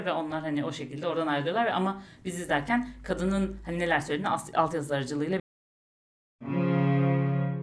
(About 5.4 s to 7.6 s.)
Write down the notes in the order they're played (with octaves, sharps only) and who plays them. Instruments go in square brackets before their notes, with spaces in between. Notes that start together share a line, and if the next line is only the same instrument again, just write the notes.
[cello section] C#3 F3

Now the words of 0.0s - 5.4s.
ve onlar hani o şekilde oradan ayrılıyorlar ve ama biz izlerken kadının hani neler söylediğini alt, alt yazı aracılığıyla